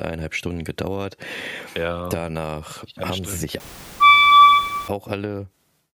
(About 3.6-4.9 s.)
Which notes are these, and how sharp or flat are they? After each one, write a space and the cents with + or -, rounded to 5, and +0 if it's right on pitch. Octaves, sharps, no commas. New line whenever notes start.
D6 -25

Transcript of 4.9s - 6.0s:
auch alle